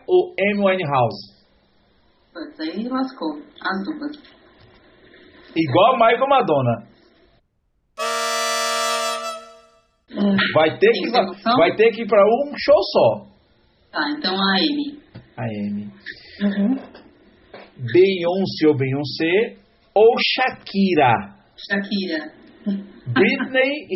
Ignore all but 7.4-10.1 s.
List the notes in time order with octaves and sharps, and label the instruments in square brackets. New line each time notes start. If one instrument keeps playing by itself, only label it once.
[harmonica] A#3 D5 E5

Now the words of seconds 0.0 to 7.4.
ou Amy Winehouse? Putz, aí lascou. As duas. Igual Michael Madonna.